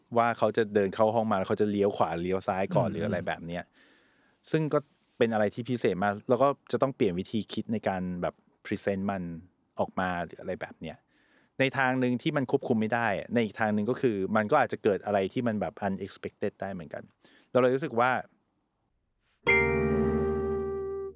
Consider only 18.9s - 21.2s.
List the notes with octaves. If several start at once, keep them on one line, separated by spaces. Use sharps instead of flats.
D#2 C#3 A3 G4 A#4 C7 D7